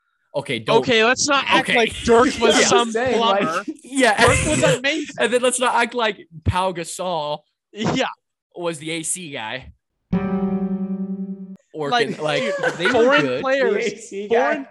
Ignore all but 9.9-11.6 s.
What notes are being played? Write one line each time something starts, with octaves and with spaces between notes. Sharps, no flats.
F#3 G3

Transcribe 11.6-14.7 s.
Or like, like, dude, they were foreign good. players. The AC Foreign guy.